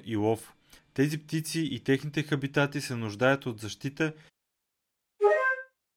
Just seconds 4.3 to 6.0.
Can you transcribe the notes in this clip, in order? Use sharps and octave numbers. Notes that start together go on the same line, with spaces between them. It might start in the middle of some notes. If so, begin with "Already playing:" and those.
G#4
D#5
C5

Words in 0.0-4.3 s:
и лов. Тези птици и техните хабитати се нуждаят от защита